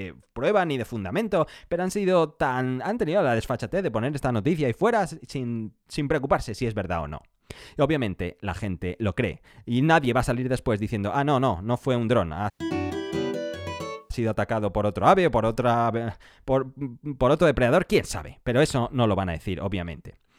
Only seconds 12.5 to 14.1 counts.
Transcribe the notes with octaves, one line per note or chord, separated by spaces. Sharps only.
E4
F#2 D4 F#4
E4 G4
C#3 G3 B3 G4 B4
B4 D5
F#2 C#5
B4
A4 C#5